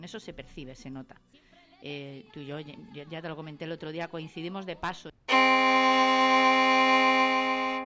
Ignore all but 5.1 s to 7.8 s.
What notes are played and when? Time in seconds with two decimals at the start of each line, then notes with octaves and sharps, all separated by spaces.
5.29 G#3 C4